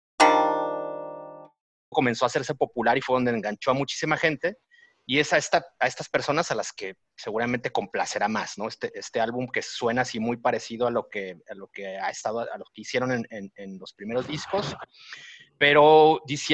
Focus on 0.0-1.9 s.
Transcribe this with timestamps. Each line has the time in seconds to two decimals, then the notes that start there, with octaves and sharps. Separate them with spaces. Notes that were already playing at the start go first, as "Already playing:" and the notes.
0.20 D#3 F3 G3 D4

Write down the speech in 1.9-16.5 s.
comenzó a hacerse popular y fue donde enganchó a muchísima gente. Y es a, esta, a estas personas a las que seguramente complacerá más, ¿no? Este, este álbum que suena así muy parecido a lo que, a lo que ha estado, a lo que hicieron en, los primeros discos. Pero si